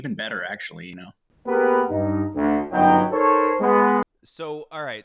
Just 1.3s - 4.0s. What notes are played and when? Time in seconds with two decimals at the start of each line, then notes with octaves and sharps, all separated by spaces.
1.47 A#3 B3 G4 G#4 A#4 B4
1.90 G2 D#4
2.35 D2
2.72 G1 F#2 F#3 B3 D#4 G5
3.12 D#4 A4 A#4 C5 C#5
3.61 G#3 B3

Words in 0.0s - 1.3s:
Even better, actually, you know?